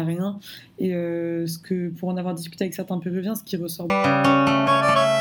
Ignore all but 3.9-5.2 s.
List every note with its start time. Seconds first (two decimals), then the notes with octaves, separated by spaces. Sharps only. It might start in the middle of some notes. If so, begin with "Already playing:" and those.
Already playing: G3 B4
4.04 C#3
4.24 C#4
4.47 A3
4.67 C#4 C#5
4.82 D5
4.88 A3
4.96 C#5 E5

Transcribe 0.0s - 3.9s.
rien. Et euh, ce que, pour en avoir discuté avec certains Péruviens, ce qui ressort